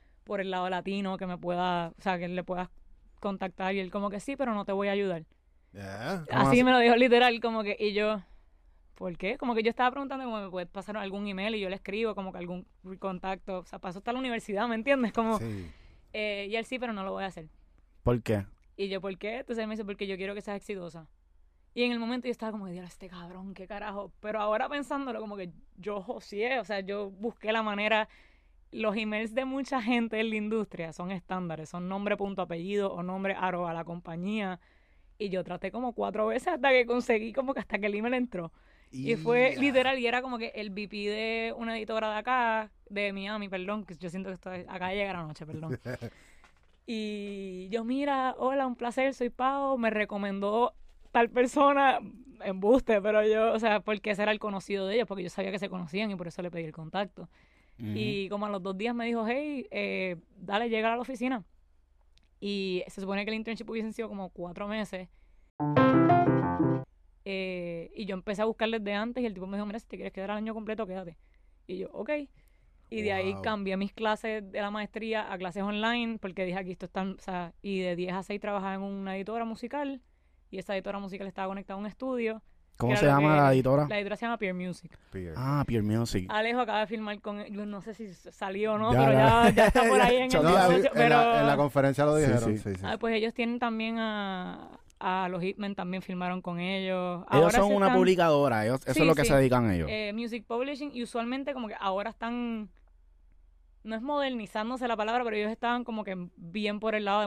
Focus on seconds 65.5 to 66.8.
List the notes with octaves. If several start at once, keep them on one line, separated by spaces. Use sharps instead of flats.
D3
C2 C4
C3 E3 E4
C2 F4
C3 E3
F2
C3 E3